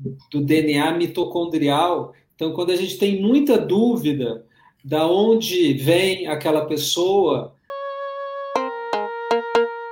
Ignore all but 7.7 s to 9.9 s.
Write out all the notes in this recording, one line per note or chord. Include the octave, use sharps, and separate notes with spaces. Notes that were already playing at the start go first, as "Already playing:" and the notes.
Already playing: C#5
C4 A#4
G#3
A#3
A#3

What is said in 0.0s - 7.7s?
do DNA mitocondrial. Então, quando a gente tem muita dúvida da onde vem aquela pessoa,